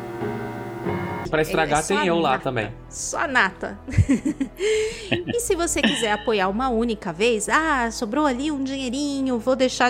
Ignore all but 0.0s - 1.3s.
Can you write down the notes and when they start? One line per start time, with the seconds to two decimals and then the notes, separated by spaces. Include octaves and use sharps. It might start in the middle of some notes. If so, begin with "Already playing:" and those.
Already playing: C2 A#2
0.21 C2 A#2 G#3
0.84 G#1 F#2 C#3 F3